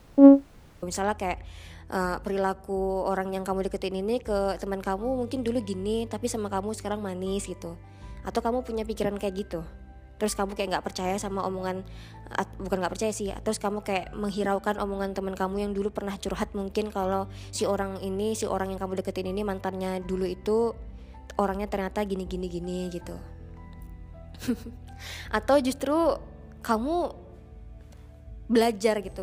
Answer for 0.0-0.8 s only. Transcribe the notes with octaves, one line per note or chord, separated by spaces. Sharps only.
C#4